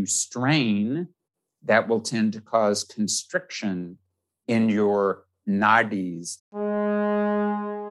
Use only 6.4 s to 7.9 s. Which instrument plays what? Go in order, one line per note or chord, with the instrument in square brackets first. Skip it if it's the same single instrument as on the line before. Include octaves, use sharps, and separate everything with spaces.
[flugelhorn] G#3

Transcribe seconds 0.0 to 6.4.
strain, that will tend to cause constriction in your nadis,